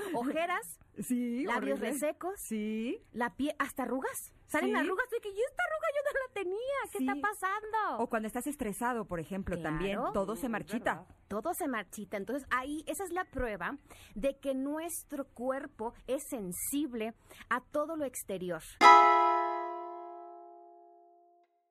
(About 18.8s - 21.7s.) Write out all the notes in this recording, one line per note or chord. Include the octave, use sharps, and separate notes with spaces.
F4 G#4 E5 B5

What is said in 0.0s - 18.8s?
ojeras, Sí, labios horrible. resecos, Sí. la piel, hasta arrugas. Salen Sí. arrugas. Y que yo esta arruga yo no la tenía. ¿Qué Sí. está pasando? O cuando estás estresado, por ejemplo, Claro. también todo se marchita. todo se marchita. Entonces ahí esa es la prueba de que nuestro cuerpo es sensible a todo lo exterior,